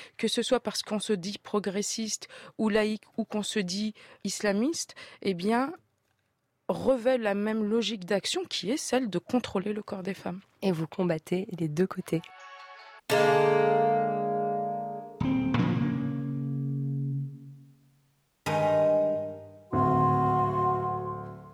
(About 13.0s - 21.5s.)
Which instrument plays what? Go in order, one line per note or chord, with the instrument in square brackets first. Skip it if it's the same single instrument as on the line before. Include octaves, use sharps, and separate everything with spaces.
[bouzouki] D3 G#3 A#3
[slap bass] D#1 C4
A2 F3 A#3 D4
C#3 A#3
[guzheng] G2 D#3 G#3 D#4 D#5
[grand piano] D1 G#1 D2 [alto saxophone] F#4 [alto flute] C6